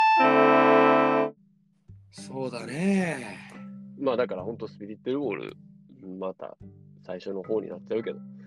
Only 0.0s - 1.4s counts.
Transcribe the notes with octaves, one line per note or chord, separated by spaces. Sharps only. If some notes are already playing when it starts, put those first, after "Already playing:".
Already playing: A5
D3 A3 C4 E4